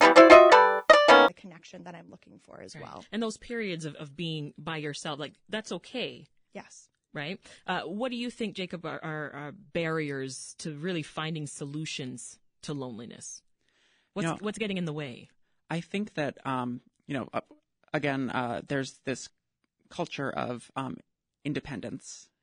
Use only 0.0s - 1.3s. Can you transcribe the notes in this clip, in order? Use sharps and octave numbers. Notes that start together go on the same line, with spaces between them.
E3 G3 B3 D#4
E4 F#4 C5 D5
F4 F#4 D#5 E5
G3 A4 B4 D5
D5 D#5
D#3 A#3 B3 C#4